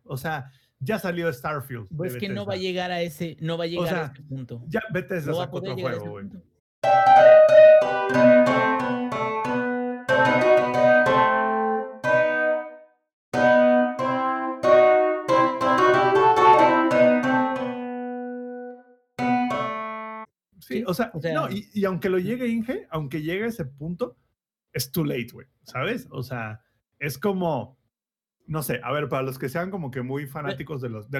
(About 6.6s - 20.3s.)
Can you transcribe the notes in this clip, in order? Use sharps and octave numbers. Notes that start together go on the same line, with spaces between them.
E5 G5
G5
D#5 F#5
D#5 F#5
G4 B4
C4
B3 D#4
A3 C4
B3
A3
B3
A3 C4
B3 D#4
D#4 F#4
B3
B3 D#4
A3 C4
B3 D#4
B3 D#4
C4 E4
D#4 F#4
C4 E4
C4 E4
D#4 F#4
E4 G4
F#4 A4
F#4 A4
D#4
C4 E4
B3 D#4
A3 C4
B3
B3
A3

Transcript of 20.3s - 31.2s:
Sí, o sea, no, y, y, aunque lo llegue Inge, aunque llegue a ese punto, es too late, güey, ¿sabes? O sea, es como, no sé, a ver, para los que sean como que muy fanáticos de los, de